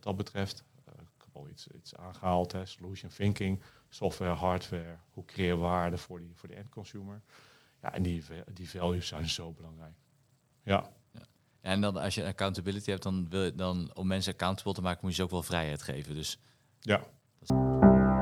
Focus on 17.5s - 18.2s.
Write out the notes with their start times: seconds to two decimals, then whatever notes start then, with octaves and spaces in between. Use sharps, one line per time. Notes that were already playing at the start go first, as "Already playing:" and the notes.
Already playing: C2 C3
17.82 C2 C3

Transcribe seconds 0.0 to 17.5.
dat betreft. Ik heb al iets, iets aangehaald, hè, solution thinking, software, hardware. Hoe creëer je waarde voor, die, voor de end consumer? Ja, en die, die values zijn zo belangrijk. Ja. ja. En dan als je accountability hebt, dan wil je dan om mensen accountable te maken, moet je ze ook wel vrijheid geven. Dus ja. Dat